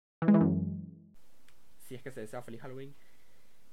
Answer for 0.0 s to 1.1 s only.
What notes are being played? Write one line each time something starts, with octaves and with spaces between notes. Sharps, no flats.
E3
G#3
E3
F#2